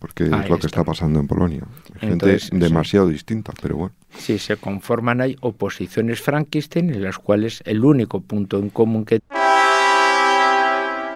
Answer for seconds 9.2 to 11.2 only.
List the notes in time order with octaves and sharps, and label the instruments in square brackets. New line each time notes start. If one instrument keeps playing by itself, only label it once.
[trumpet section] C4 C#4 E4 G4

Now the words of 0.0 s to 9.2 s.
Porque es lo está. que está pasando en Polonia. Gente demasiado sí. distinta, pero bueno. Sí, se conforman hay oposiciones Frankenstein en las cuales el único punto en común que